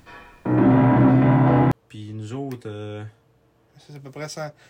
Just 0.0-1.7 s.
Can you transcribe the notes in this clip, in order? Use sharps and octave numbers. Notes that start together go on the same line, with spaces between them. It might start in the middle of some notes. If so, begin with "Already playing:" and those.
B1 B2
C2 C3
D2 D3
D2 D3
C2 C3
D2 D3
D3
E2 E3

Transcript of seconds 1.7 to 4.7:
Puis nous autres. euh, C'est à peu près 100.